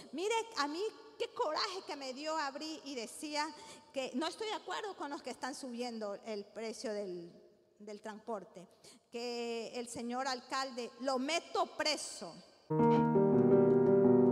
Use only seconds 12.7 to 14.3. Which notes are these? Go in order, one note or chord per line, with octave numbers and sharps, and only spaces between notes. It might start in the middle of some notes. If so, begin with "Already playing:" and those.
Already playing: D#3
A#3
A#3
G3
B2
G3
G3
G3
B2